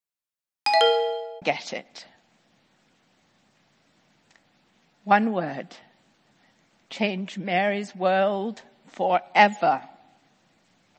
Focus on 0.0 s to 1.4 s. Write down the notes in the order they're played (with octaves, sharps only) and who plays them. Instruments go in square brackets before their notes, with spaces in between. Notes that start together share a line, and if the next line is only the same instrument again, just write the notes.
[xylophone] G#5
E5
A#4